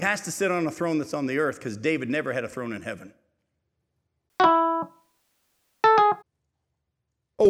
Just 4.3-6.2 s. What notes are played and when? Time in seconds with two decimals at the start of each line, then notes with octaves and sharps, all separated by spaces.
4.40 F#4
4.44 E4
5.84 A4
5.98 G#4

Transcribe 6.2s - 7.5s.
Oh,